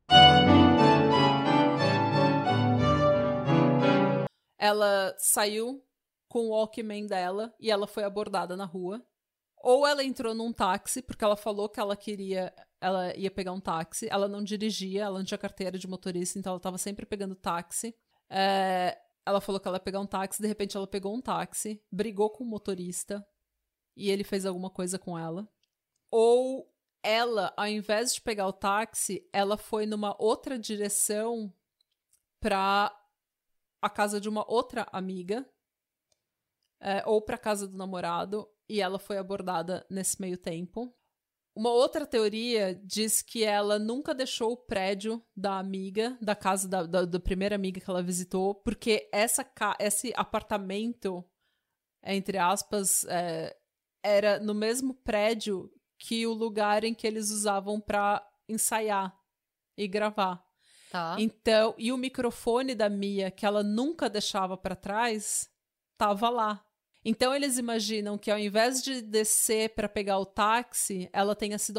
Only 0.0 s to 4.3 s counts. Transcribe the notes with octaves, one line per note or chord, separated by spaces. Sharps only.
E2 D3 F#3 B3 F#5
F#2 C#3 E3 B3 D4
D3 A3 C#4 A5
C#3 G3 C#4 B5
C#3 E3 B3 D4 G5
A2 E3 G3 C#4 A5
D3 G3 C#4 A5
A2 G3 B3 F#5
E2 D3 G3 D5
B2 G3 C#4
C#3 E3 B3 D4 C#5
C#3 G3 C#4 B4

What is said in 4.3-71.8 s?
ela saiu com o Walkman dela e ela foi abordada na rua. Ou ela entrou num táxi, porque ela falou que ela queria. Ela ia pegar um táxi. Ela não dirigia, ela não tinha carteira de motorista, então ela estava sempre pegando táxi. É, ela falou que ela ia pegar um táxi, de repente ela pegou um táxi, brigou com o motorista e ele fez alguma coisa com ela. Ou ela, ao invés de pegar o táxi, ela foi numa outra direção pra a casa de uma outra amiga, é, ou pra casa do namorado, e ela foi abordada nesse meio tempo. Uma outra teoria diz que ela nunca deixou o prédio da amiga, da casa da, da, da primeira amiga que ela visitou, porque essa esse apartamento, entre aspas, é, era no mesmo prédio que o lugar em que eles usavam para ensaiar e gravar. Tá. Então, e o microfone da Mia, que ela nunca deixava para trás, tava lá. Então eles imaginam que ao invés de descer para pegar o táxi, ela tenha sido